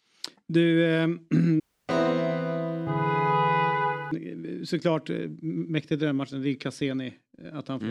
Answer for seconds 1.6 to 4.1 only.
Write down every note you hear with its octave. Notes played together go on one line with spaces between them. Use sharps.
E3 B3 C4 E4 A#5
D3 G#4 B4